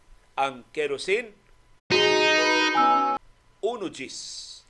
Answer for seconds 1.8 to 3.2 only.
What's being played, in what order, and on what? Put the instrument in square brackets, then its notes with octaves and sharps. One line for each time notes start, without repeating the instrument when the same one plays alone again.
[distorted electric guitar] D#4 [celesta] F#4 [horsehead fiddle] G#4
[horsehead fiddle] B4
[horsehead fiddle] B3 C#4 [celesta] G#5 E6